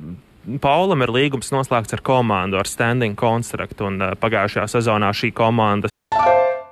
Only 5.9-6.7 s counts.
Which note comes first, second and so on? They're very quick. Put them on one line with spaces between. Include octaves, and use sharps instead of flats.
A5 E5 D6 F5 C5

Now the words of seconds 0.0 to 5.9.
Paulam ir līgums noslēgts ar komandu, ar standing construct, un uh, pagājušajā sezonā šī komanda